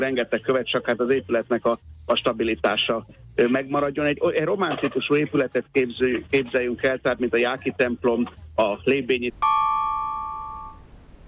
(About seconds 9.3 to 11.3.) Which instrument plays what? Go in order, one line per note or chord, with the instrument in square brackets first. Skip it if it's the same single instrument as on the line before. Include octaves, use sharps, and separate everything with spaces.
[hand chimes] A5 C#6 D6